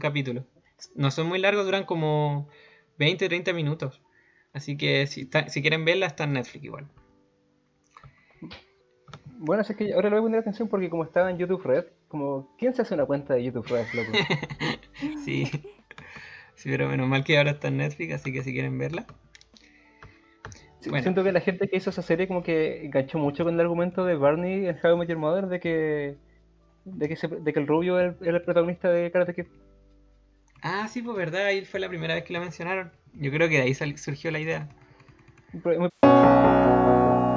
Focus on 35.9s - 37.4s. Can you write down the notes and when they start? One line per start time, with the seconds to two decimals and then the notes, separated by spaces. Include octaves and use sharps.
36.03 B2 C#4
36.23 B1
36.44 B1
36.65 B2
36.87 B2
37.07 B1